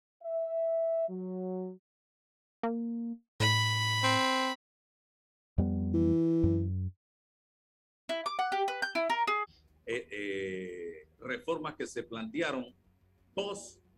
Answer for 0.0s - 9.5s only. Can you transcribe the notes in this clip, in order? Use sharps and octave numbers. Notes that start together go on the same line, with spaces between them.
E5
F#3
A#3
A2 B5
C4
F2 G3 B3
E3
F#2
E4
D6
F#5
G4
B4
G6
E4
A#4
G#4